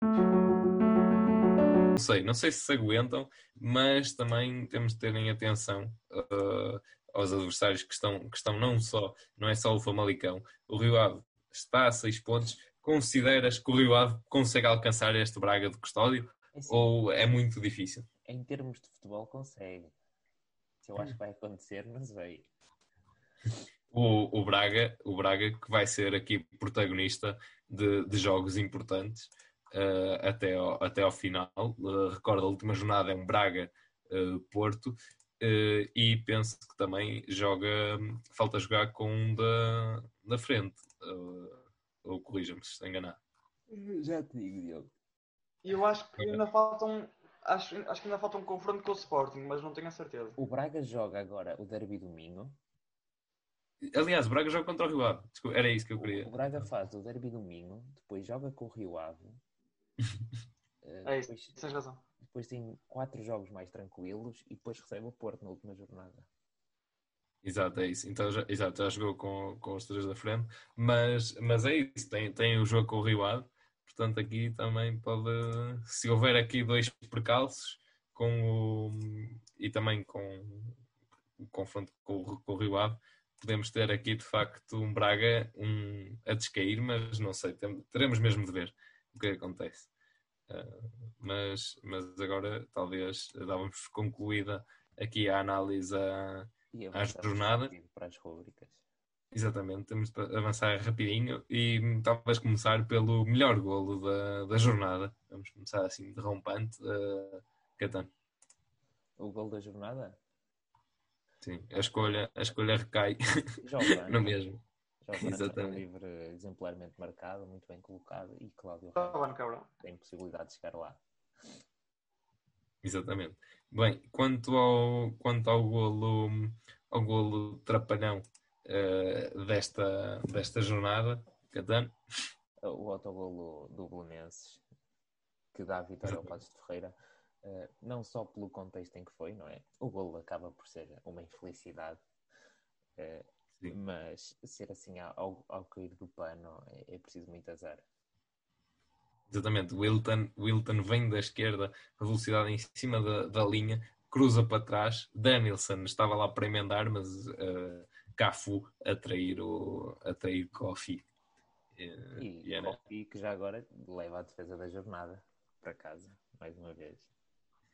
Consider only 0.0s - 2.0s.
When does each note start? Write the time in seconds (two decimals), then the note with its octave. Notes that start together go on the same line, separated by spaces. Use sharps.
0.02 A3
0.17 F#3
0.32 F#3
0.49 F#3
0.63 F#3
0.80 A3
0.96 F#3
1.11 A3
1.27 A3
1.42 F#3
1.58 D4
1.74 F#3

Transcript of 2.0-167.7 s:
sei, não sei se se aguentam, mas também temos de terem atenção uh, aos adversários que estão, que estão não só, não é só o Famalicão, o Rio Ave está a 6 pontos. Consideras que o Rio Ave consegue alcançar este Braga de Custódio É ou é muito difícil? Em termos de futebol, consegue. Se eu acho que vai acontecer, não sei. O, o, Braga, o Braga que vai ser aqui protagonista de, de jogos importantes uh, até, ao, até ao final. Uh, recordo, a última jornada é um Braga-Porto uh, e penso que também joga, falta jogar com um da, da frente. Ou corrija-me se estou enganado. Já te digo, Diogo. E eu acho que ainda falta um. Acho, acho que ainda falta um confronto com o Sporting, mas não tenho a certeza. O Braga joga agora o Derby domingo. Aliás, o Braga joga contra o Rio Ave. Desculpa, era isso que eu queria. O Braga faz o Derby domingo, depois joga com o Rio Ave. é isso, depois, tens razão. Depois tem quatro jogos mais tranquilos e depois recebe o Porto na última jornada. Exato, é isso. Então, já, exato, já jogou com, com os três da frente, mas, mas é isso. Tem, tem o jogo com o Rio Ave Portanto, aqui também pode, se houver aqui dois percalços com o, e também com o confronto com o, com o Rio Ave, podemos ter aqui de facto um Braga um, a descair, mas não sei, teremos mesmo de ver o que acontece. Uh, mas, mas agora talvez dávamos concluída aqui a análise à, à jornada. Para as rubricas. Exatamente, temos de avançar rapidinho e talvez começar pelo melhor golo da, da jornada. Vamos começar assim, derrompante, uh, Catano. O golo da jornada? Sim, a escolha, a escolha recai no mesmo. Exatamente. livre exemplarmente marcado, muito bem colocado e Cláudio Ramos tem possibilidade de chegar lá. Exatamente. Bem, quanto ao, quanto ao golo, ao golo trapalhão uh, desta, desta jornada, Catano? O autogolo do Belenenses, que dá a vitória ao Passos de Ferreira, uh, não só pelo contexto em que foi, não é? O golo acaba por ser uma infelicidade, uh, mas ser assim ao, ao cair do pano é, é preciso muito azar. Exatamente, Wilton, Wilton vem da esquerda, a velocidade em cima da, da linha, cruza para trás. Danielson estava lá para emendar, mas uh, Cafu a trair, o, a trair Kofi. E, e Kofi que já agora leva a defesa da jornada para casa, mais uma vez.